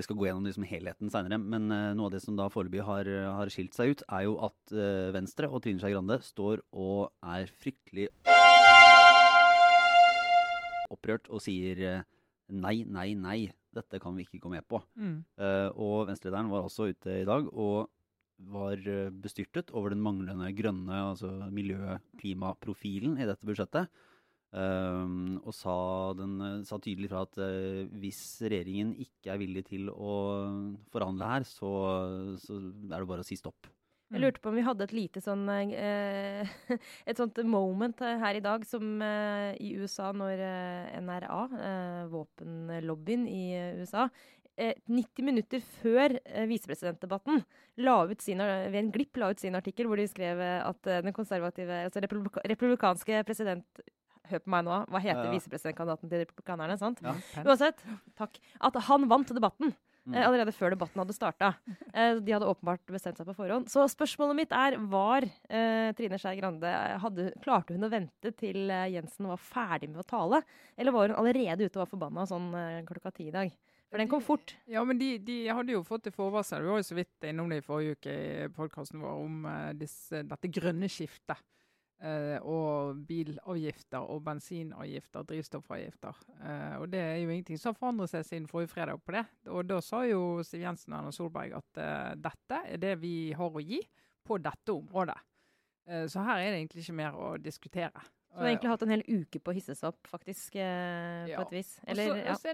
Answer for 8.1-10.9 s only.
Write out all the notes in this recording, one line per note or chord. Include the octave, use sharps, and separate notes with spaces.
F5 G5 C6 F6
F5